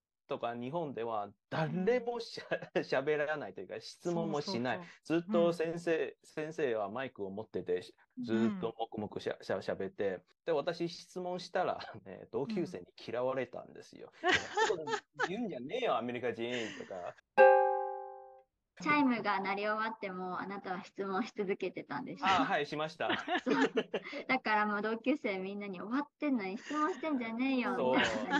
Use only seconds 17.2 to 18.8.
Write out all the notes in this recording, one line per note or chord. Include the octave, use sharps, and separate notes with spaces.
G4 C5 G#5